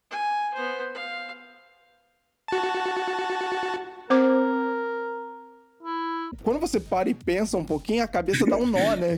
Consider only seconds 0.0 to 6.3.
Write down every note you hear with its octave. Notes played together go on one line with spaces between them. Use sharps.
G#5
B3 C5
F5
F#4 A5
C4 A#4 C5 D6
E4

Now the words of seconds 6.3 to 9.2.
Quando você para e pensa um pouquinho, a cabeça dá um nó, né?